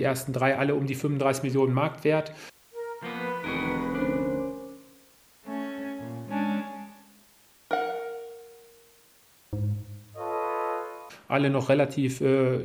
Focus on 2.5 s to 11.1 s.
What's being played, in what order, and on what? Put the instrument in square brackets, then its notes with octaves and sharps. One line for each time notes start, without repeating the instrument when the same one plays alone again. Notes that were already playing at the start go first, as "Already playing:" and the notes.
[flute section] A#4
[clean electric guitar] F3 A#3 B3 [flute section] B4
[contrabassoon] F1 [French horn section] E2 D#3 [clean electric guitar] F#4 G#4 A#4
[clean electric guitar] D2 D4 [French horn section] C#4 A#4 C5
[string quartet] A3 C#4
A#2
G#3 C#4 D4
[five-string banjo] A#4 F#5
[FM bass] G#2
[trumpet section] F4 A4 B4 C#5 D#5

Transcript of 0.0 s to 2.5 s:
ersten drei alle um die 35 Millionen Marktwert,